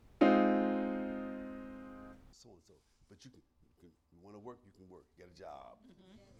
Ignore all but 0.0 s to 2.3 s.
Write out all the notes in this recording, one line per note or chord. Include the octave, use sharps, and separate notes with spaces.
G#3 C4 D#4 F4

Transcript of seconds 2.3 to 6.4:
so and so. But you can. You, can, you want to work, you can work. You got a job. Mm-hmm.